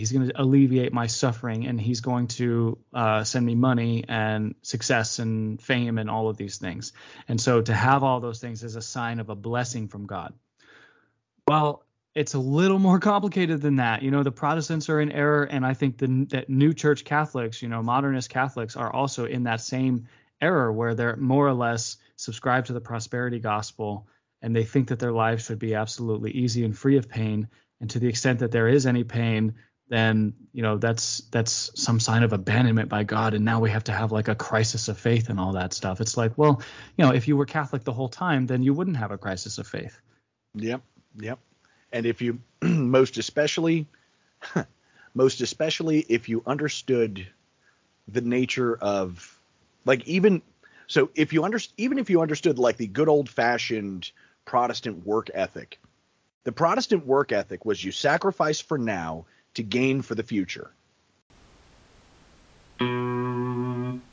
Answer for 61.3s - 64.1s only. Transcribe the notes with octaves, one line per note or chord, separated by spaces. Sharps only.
B2